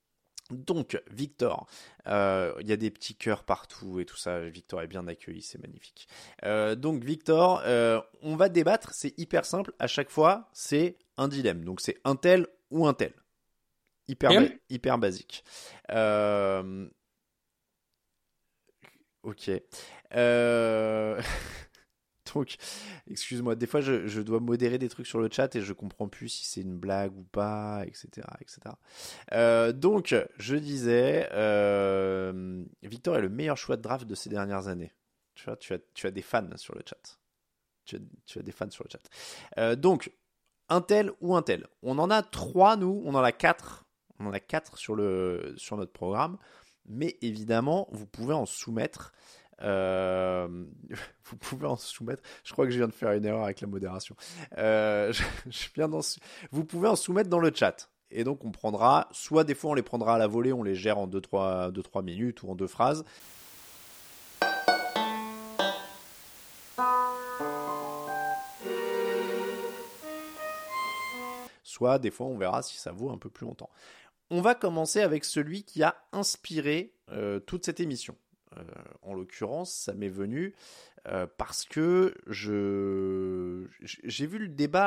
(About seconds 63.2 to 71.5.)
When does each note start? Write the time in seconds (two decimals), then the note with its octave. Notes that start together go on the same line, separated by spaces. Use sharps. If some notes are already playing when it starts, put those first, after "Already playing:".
64.42 G5
64.68 F#5
64.96 A3
65.59 G3
66.78 B3
67.40 D3
67.67 C6
67.82 G#5
68.07 G5
68.60 G3 A#3 F#4 A#4 B4 A#5
70.03 D#4
70.40 D#5
70.70 C6
71.12 B3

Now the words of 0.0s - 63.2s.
Donc, Victor, euh, il y a des petits cœurs partout et tout ça. Victor est bien accueilli, c'est magnifique. Euh, donc, Victor, euh, on va débattre. C'est hyper simple. À chaque fois, c'est un dilemme. Donc, c'est un tel ou un tel. Hyper, hyper basique. Ok. Donc, excuse-moi, des fois je, dois modérer des trucs sur le chat et je comprends plus si c'est une blague ou pas, etc. etc. Euh, donc, je disais, euh, Victor est le meilleur choix de draft de ces dernières années. Tu vois, tu as, des fans sur le chat. Tu as, des fans sur le chat. Euh, donc, un tel ou un tel. On en a trois, nous, on en a quatre. On en a quatre sur, sur notre programme. Mais évidemment, vous pouvez en soumettre. Euh, vous pouvez en soumettre. Je crois que je viens de faire une erreur avec la modération. Euh, je, viens vous pouvez en soumettre dans le chat. Et donc on prendra, soit des fois on les prendra à la volée, on les gère en 2-3 minutes ou en deux phrases,